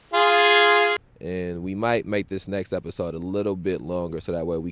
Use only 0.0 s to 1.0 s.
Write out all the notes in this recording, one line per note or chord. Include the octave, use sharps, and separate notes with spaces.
F4 G#4